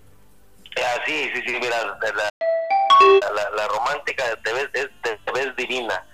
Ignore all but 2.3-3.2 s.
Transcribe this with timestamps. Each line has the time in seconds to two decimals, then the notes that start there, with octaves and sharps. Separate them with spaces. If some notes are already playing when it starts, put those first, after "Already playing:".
2.41 E5
2.71 G5
2.90 C#6
3.00 G4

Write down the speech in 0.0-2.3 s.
Ah, sí, sí, sí, mira,